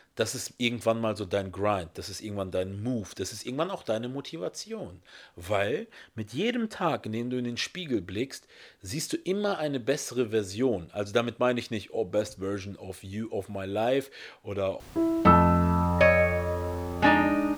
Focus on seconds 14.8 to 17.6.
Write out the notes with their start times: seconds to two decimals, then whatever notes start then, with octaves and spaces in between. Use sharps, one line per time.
14.96 E4
15.25 F2 A3 E6
16.01 C#5 D#5
17.02 G#3 D4 D#4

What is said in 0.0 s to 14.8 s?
das ist irgendwann mal so dein Grind, das ist irgendwann dein Move, das ist irgendwann auch deine Motivation. Weil mit jedem Tag, in dem du in den Spiegel blickst, siehst du immer eine bessere Version. Also damit meine ich nicht, oh, best version of you, of my life oder